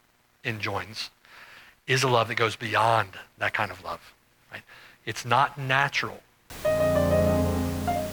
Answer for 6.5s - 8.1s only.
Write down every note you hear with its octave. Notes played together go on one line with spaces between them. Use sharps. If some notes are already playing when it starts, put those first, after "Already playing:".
F2 D3 G#3 C4 D#5
D#5
D5
D#5
D#5
F5
D#5